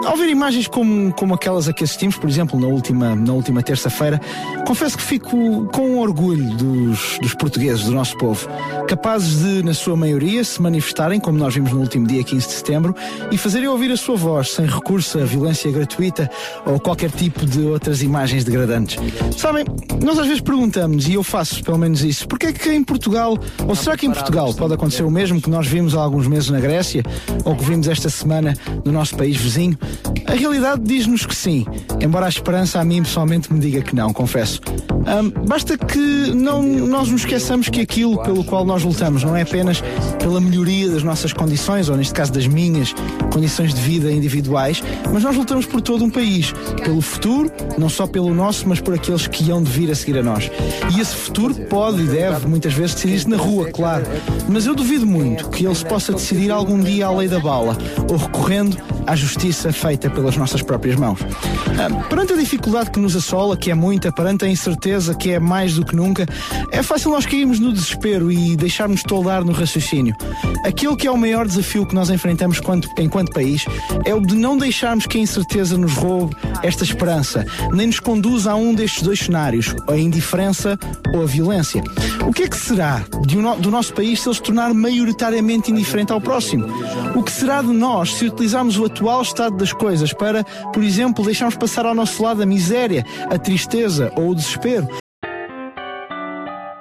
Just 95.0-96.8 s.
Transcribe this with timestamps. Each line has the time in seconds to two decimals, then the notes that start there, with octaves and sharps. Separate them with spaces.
95.23 F4 G4 A4 D#5 F5
95.49 C4 C5
95.77 G4 C#5 D5 F#5 G5
96.10 F#3 D4 E5 D6 F#6
96.46 D5 F5 G5 G#5 D#6